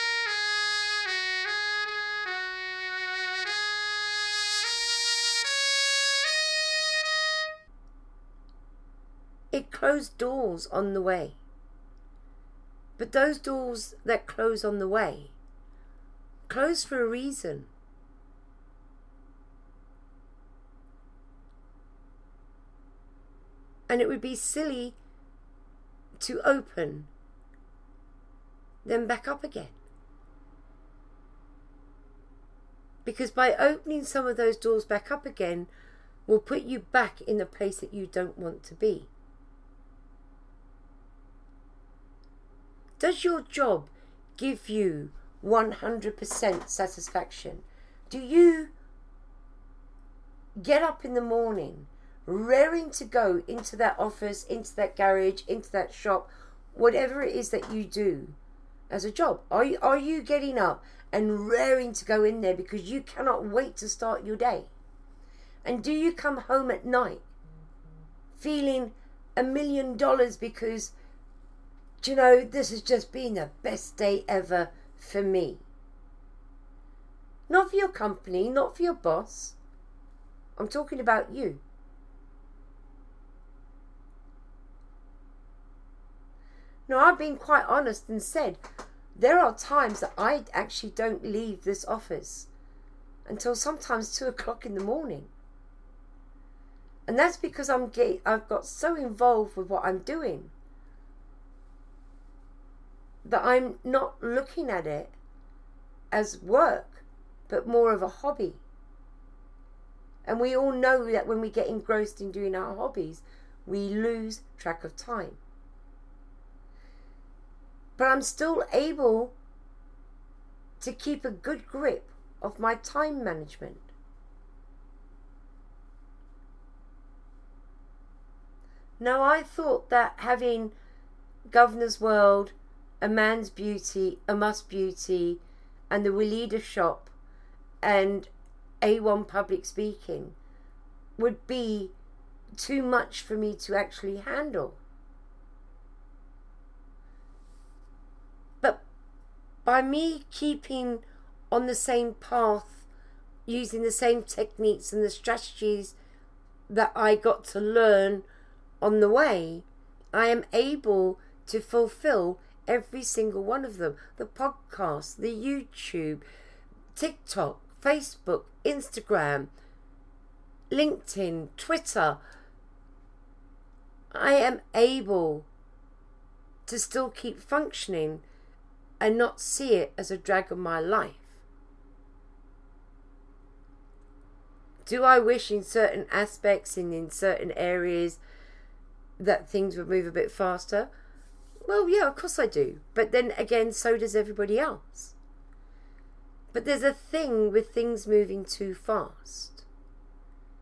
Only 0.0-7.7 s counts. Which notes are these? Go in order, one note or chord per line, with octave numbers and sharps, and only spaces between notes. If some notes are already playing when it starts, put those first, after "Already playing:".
Already playing: A#4
G#4
F#4
G#4
G#4
F#4
G#4
A#4
C#5
D#5
D#5